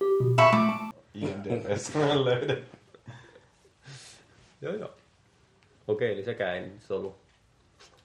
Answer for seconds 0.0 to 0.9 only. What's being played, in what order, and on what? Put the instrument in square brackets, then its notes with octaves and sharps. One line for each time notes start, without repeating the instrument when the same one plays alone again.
[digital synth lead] G4
B2
[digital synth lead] A#2 [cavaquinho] E5 B5 C#6
[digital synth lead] A3 [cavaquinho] D6
[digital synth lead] A5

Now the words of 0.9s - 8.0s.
IMDBssä löydetty. Joo, joo. Okei, eli sekään ei nyt ollut